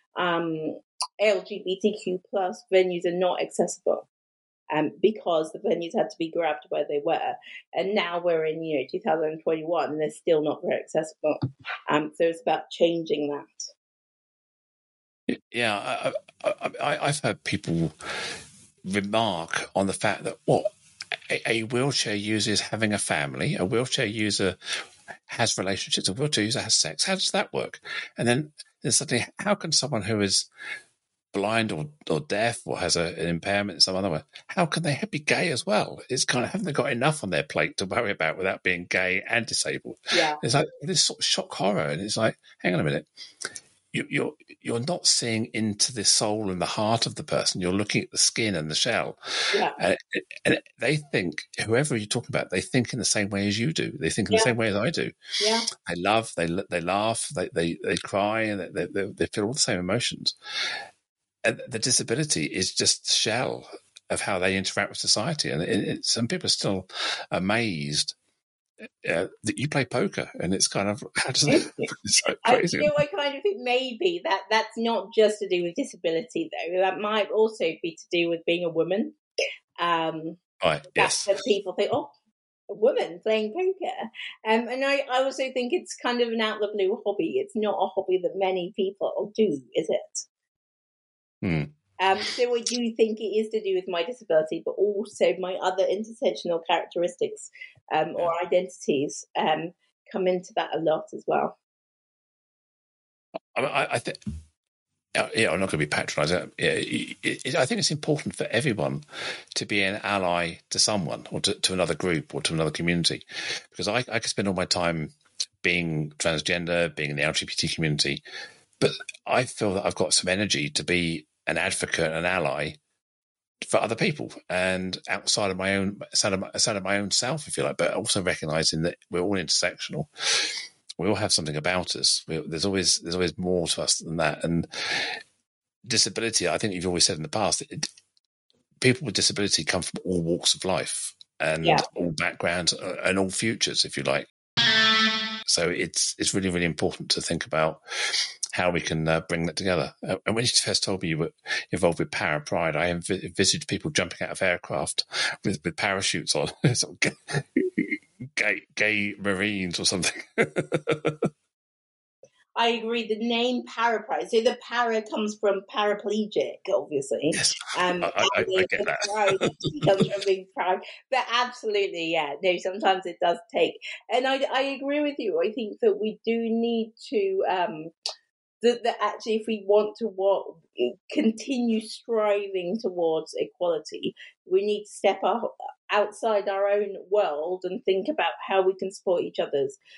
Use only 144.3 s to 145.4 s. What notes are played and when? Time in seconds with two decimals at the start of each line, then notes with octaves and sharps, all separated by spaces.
144.58 A#3
144.66 A3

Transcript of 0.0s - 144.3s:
um, LGBTQ plus venues are not accessible. Um, because the venues had to be grabbed where they were, and now we're in you know 2021 and they're still not very accessible. Um, so it's about changing that. Yeah, I, I, I, I've heard people remark on the fact that what a, a wheelchair user is having a family, a wheelchair user has relationships, a wheelchair user has sex. How does that work? And then, then suddenly, how can someone who is blind or, or deaf or has a, an impairment in some other way, how can they be gay as well? It's kind of haven't they got enough on their plate to worry about without being gay and disabled? Yeah. It's like this sort of shock horror, and it's like, hang on a minute, you, you're you're not seeing into the soul and the heart of the person. You're looking at the skin and the shell, Yeah. and, and they think whoever you're talking about, they think in the same way as you do. They think in Yeah. the same way as I do. Yeah. They love, they they laugh, they they, they cry, and they, they they feel all the same emotions. And the disability is just the shell of how they interact with society. And it, it, some people are still amazed uh, that you play poker, and it's kind of how does that? It's so I, crazy. you know, I kind of think maybe that that's not just to do with disability, though. That might also be to do with being a woman. Um, right? that's Yes. when people think, oh, a woman playing poker. Um, and I, I also think it's kind of an out of the blue hobby. It's not a hobby that many people do, is it? Hmm. Um, so I do you think it is to do with my disability, but also my other intersectional characteristics um, or identities um, come into that a lot as well. I, I, I think. Yeah, I'm not going to be patronising. Yeah, I think it's important for everyone to be an ally to someone or to, to another group or to another community, because I, I could spend all my time being transgender, being in the LGBT community, but I feel that I've got some energy to be an advocate, an ally for other people, and outside of my own, outside of my, outside of my own self, if you like, but also recognizing that we're all intersectional we all have something about us. We, there's always there's always more to us than that. And disability, I think you've always said in the past, it, people with disability come from all walks of life and Yeah. all backgrounds uh, and all futures, if you like.